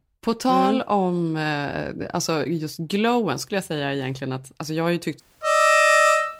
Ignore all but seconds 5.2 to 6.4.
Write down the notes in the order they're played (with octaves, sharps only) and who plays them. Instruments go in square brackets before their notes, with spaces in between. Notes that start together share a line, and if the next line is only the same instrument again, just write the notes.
[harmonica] D5 D#5 E6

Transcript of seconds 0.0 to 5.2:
På tal Mm. om eh, alltså just glowen skulle jag säga egentligen att alltså jag har ju tyckt